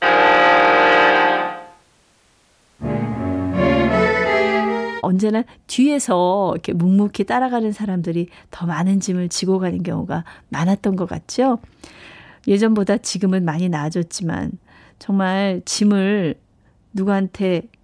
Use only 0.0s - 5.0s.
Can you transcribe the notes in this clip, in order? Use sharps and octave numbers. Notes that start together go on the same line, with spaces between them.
D3 D#3 F3 G3 G#3 A#3
D2 A#2 G#3
F#2 A#2
D#2 C#3 A3 F4 C#5 D5
F#3 A4 B4 E5
A3 G4 G#4 E5
A#4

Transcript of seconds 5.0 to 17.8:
언제나 뒤에서 이렇게 묵묵히 따라가는 사람들이 더 많은 짐을 지고 가는 경우가 많았던 것 같죠? 예전보다 지금은 많이 나아졌지만 정말 짐을 누구한테